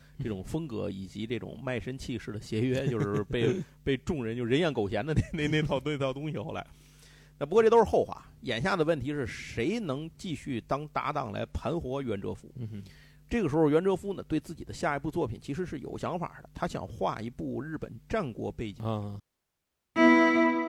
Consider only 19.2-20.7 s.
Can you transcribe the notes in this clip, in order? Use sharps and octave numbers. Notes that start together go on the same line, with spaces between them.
B3 E4